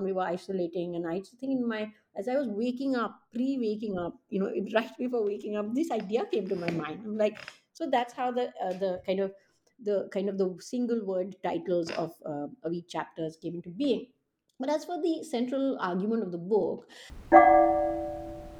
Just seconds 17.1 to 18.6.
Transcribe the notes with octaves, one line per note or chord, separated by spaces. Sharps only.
E4 D5 F5 F#5 D6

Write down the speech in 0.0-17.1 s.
We were isolating, and I think in my as I was waking up, pre waking up, you know, right before waking up, this idea came to my mind. I'm like, so that's how the uh, the kind of the kind of the single word titles of uh, of each chapters came into being but as for the central argument of the book,